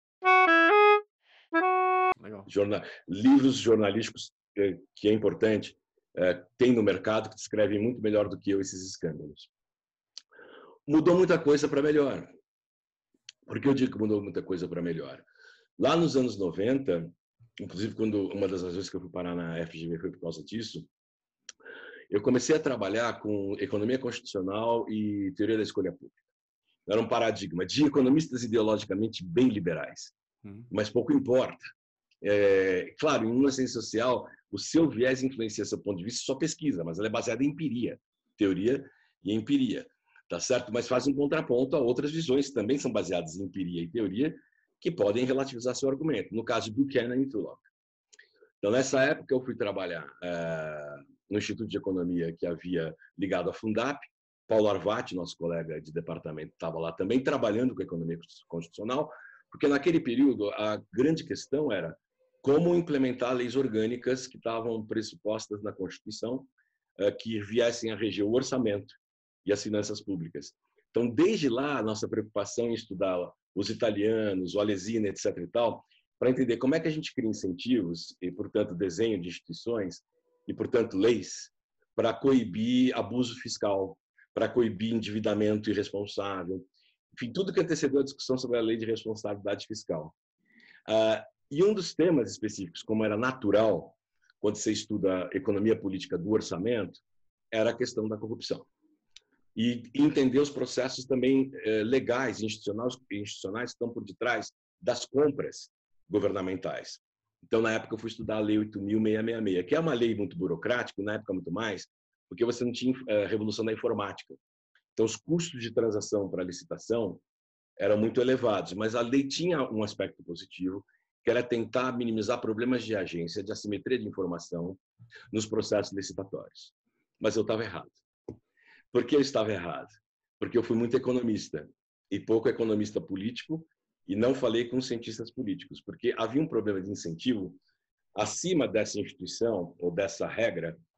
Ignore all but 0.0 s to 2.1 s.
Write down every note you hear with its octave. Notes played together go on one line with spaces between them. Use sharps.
F#4
E4
G#4
E4
F#4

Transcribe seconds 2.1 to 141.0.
Legal. Jornal... Livros jornalísticos, é, que é importante, é, tem no mercado que descrevem muito melhor do que eu esses escândalos. Mudou muita coisa para melhor. Por que eu digo que mudou muita coisa para melhor? Lá nos anos 90, inclusive quando uma das razões que eu fui parar na FGV foi por causa disso, eu comecei a trabalhar com economia constitucional e teoria da escolha pública era um paradigma de economistas ideologicamente bem liberais, hum. mas pouco importa. É, claro, em uma ciência social, o seu viés influencia seu ponto de vista só pesquisa, mas ela é baseada em empiria, teoria e empiria, tá certo? Mas faz um contraponto a outras visões que também são baseadas em empiria e teoria, que podem relativizar seu argumento. No caso de Buchanan e Tulloch. Então, nessa época, eu fui trabalhar é, no Instituto de Economia que havia ligado à Fundap, Paulo Arvati, nosso colega de departamento, estava lá também trabalhando com a economia constitucional, porque naquele período a grande questão era como implementar leis orgânicas que estavam pressupostas na Constituição, eh, que viessem a reger o orçamento e as finanças públicas. Então, desde lá, a nossa preocupação em estudar os italianos, o Alesina, etc. e tal, para entender como é que a gente cria incentivos e, portanto, desenho de instituições e, portanto, leis para coibir abuso fiscal, para coibir endividamento irresponsável, enfim, tudo que antecedeu a discussão sobre a lei de responsabilidade fiscal. Uh, e um dos temas específicos, como era natural quando você estuda economia política do orçamento, era a questão da corrupção. E entender os processos também eh, legais, institucionais, institucionais que estão por detrás das compras governamentais. Então, na época, eu fui estudar a Lei 8.666, que é uma lei muito burocrática, na época muito mais, porque você não tinha a eh, revolução da informática. Então, os custos de transação para licitação eram muito elevados, mas a lei tinha um aspecto positivo, que era tentar minimizar problemas de agência, de assimetria de informação nos processos licitatórios. Mas eu estava errado. Por que eu estava errado? Porque eu fui muito economista e pouco economista político e não falei com cientistas políticos, porque havia um problema de incentivo acima dessa instituição ou dessa regra